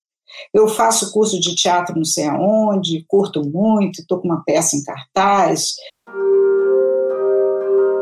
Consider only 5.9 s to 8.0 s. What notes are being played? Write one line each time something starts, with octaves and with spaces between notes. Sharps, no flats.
A#2 G3 A#3 A#4
G4
F4 A#4
C3 F3 A#3
C3 D#3 G3 A#3 D#4 G4
A#2 G3 A#3 G4 C5
A#4 D#5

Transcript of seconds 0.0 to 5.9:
Eu faço curso de teatro não sei aonde, curto muito, estou com uma peça em cartaz.